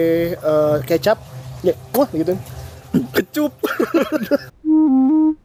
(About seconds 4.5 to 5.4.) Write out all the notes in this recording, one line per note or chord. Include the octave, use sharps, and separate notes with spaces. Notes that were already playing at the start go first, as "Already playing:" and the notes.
D#4
C4
D#4